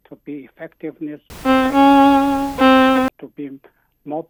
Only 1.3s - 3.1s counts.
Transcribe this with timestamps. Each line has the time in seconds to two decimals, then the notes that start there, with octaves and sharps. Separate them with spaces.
1.46 C4
1.74 C#4
2.59 C4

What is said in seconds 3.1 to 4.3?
to be more